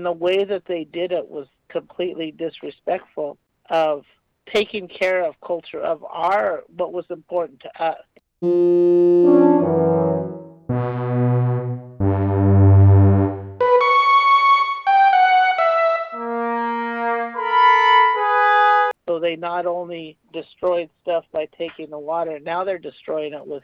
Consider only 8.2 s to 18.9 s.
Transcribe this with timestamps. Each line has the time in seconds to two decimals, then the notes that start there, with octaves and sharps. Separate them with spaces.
8.43 F3
9.24 C#4 D4
9.60 F#2 E3
10.69 B2
12.00 G2
13.61 B4
13.81 C#6
14.87 G5
15.13 F#5
15.58 E5
16.15 A#3
17.37 A4 A#4 B5
18.15 G#4 B4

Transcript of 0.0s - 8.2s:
the way that they did it was completely disrespectful of taking care of culture of our what was important to us.